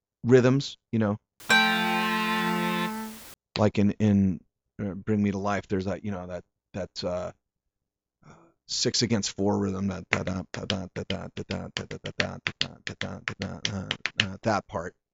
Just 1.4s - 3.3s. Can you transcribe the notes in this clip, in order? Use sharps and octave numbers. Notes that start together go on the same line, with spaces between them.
F3 A3 G5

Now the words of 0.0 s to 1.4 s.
rhythms. You know,